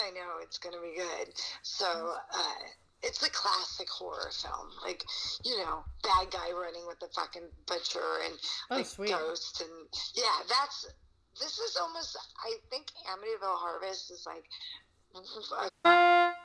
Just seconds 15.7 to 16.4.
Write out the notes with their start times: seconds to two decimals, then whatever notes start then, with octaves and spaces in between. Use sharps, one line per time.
15.85 F4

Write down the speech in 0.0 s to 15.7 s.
I know it's going to be good. So uh, it's a classic horror film, like you know, bad guy running with the fucking butcher and oh, like sweet. ghost and yeah, that's this is almost. I think Amityville Harvest is like a